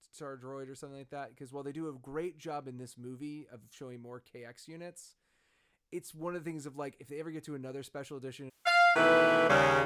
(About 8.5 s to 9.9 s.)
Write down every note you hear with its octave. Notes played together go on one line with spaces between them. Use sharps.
F5
B2 D#3 E3 A3 E4 B4
D#2 C#3 G3